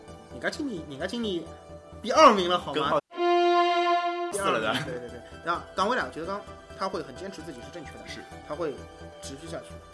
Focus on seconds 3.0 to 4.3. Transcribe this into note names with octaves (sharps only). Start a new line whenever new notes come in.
F4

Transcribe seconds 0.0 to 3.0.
家今年人家今年第二名了，好吗？